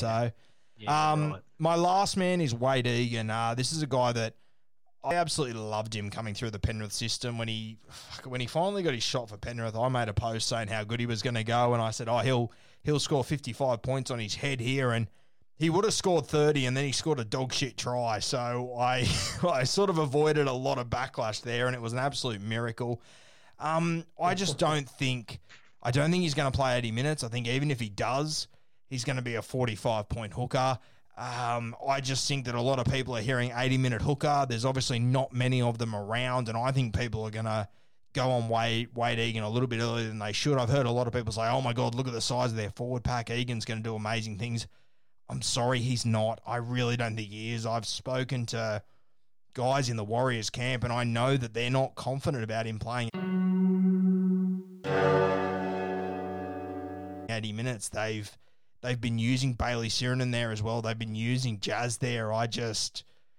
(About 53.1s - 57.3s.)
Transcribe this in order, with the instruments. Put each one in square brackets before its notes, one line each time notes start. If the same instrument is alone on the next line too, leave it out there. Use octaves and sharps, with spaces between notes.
[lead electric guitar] F#3
[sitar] F#2 D3